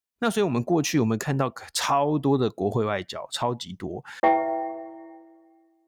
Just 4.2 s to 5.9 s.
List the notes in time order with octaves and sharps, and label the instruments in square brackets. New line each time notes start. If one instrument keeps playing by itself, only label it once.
[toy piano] E4 B4 E5 G5 C#6